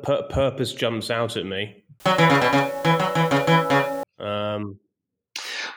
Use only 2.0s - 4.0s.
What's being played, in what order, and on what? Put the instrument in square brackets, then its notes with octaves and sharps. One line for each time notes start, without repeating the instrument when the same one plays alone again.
[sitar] F#3
E3
C#3
B2
C#3
E3
F#3
E3
C#3
E3
C#3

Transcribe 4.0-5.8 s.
Um,